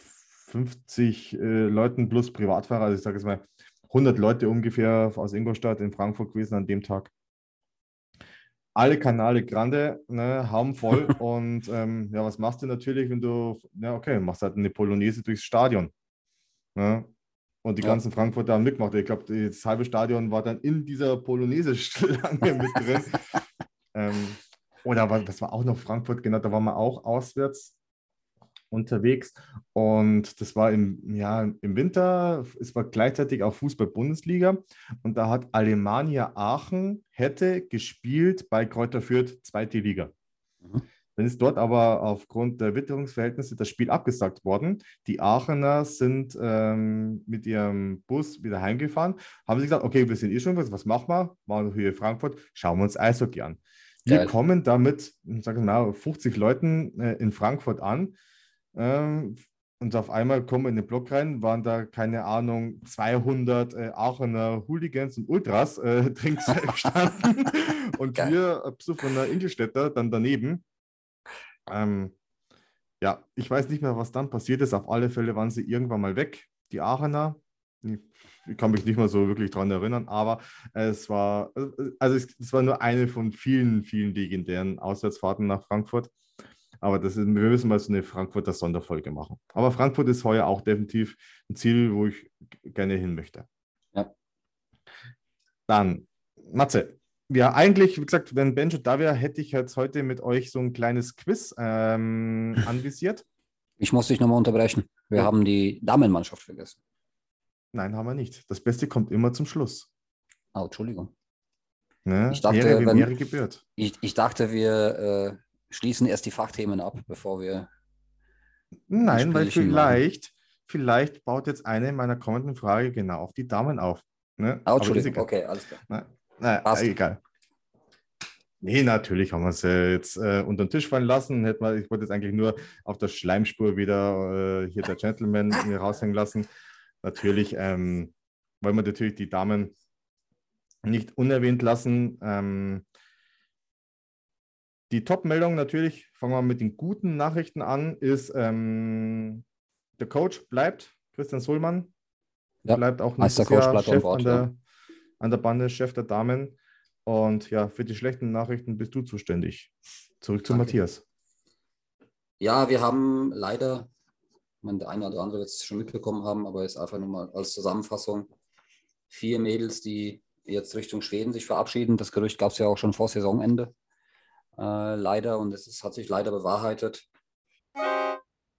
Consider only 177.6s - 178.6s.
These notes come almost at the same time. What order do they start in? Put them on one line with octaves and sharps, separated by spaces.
C#4 D#5 F#4 G4 C5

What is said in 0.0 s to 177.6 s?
50 äh, Leuten plus Privatfahrer. Also ich sage jetzt mal, 100 Leute ungefähr aus Ingolstadt in Frankfurt gewesen an dem Tag. Alle Kanäle Grande, ne, haben voll. und ähm, ja, was machst du natürlich, wenn du, ja, okay, machst halt eine Polonaise durchs Stadion. Ne? Und die ja. ganzen Frankfurter haben mitgemacht. Ich glaube, das halbe Stadion war dann in dieser Polonaise-Schlange mit drin. ähm, oder was war auch noch Frankfurt, genau, da waren wir auch auswärts unterwegs. Und das war im, ja, im Winter, es war gleichzeitig auch Fußball-Bundesliga. Und da hat Alemannia Aachen hätte gespielt bei Kräuter Fürth, zweite Liga. Mhm. Dann ist dort aber aufgrund der Witterungsverhältnisse das Spiel abgesagt worden. Die Aachener sind ähm, mit ihrem Bus wieder heimgefahren, haben sich gesagt, okay, wir sind eh schon was, was machen wir? Machen wir hier Frankfurt, schauen wir uns Eishockey an. Wir Geil. kommen da mit, sagen wir mal, 50 Leuten äh, in Frankfurt an. Ähm, und auf einmal kommen wir in den Block rein, waren da, keine Ahnung, 200 äh, Aachener Hooligans und Ultras äh, drinks gestanden. und Geil. wir, äh, besoffener Ingolstädter, dann daneben. Ähm, ja, ich weiß nicht mehr, was dann passiert ist. Auf alle Fälle waren sie irgendwann mal weg, die Aachener. Ich kann mich nicht mehr so wirklich daran erinnern, aber es war, also es, es war nur eine von vielen, vielen legendären Auswärtsfahrten nach Frankfurt. Aber das ist, wir müssen mal so eine Frankfurter Sonderfolge machen. Aber Frankfurt ist heuer auch definitiv ein Ziel, wo ich gerne hin möchte. Ja. Dann, Matze, ja, eigentlich, wie gesagt, wenn Benjo da wäre, hätte ich jetzt heute mit euch so ein kleines Quiz ähm, anvisiert. Ich muss dich nochmal unterbrechen. Wir ja. haben die Damenmannschaft vergessen. Nein, haben wir nicht. Das Beste kommt immer zum Schluss. Oh, Entschuldigung. Ne? Ich, dachte, Ehre, wenn, Ehre gebührt. Ich, ich dachte, wir äh, schließen erst die Fachthemen ab, bevor wir. Nein, weil vielleicht, vielleicht baut jetzt eine meiner kommenden Fragen genau auf die Damen auf. Ne? Oh, Entschuldigung, okay, alles klar. Na, na, egal. Nee, natürlich haben wir es jetzt äh, unter den Tisch fallen lassen. Hätte man, ich wollte jetzt eigentlich nur auf der Schleimspur wieder äh, hier der Gentleman raushängen lassen. Natürlich ähm, wollen wir natürlich die Damen nicht unerwähnt lassen. Ähm, die Top-Meldung natürlich, fangen wir mit den guten Nachrichten an, ist, ähm, der Coach bleibt, Christian Sohlmann, ja, bleibt auch nächstes Jahr Chef Ort, an, der, ja. An der Bande, Chef der Damen. Und ja, für die schlechten Nachrichten bist du zuständig. Zurück zu Danke. Matthias. Ja, wir haben leider, man der eine oder andere wird es schon mitbekommen haben, aber jetzt einfach nur mal als Zusammenfassung, vier Mädels, die jetzt Richtung Schweden sich verabschieden. Das Gerücht gab es ja auch schon vor Saisonende äh, leider, und es ist, hat sich leider bewahrheitet.